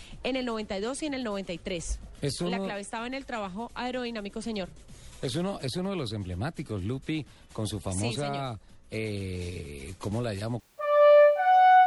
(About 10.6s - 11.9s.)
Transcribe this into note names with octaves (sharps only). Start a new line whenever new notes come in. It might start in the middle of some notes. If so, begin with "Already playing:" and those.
D5
F#5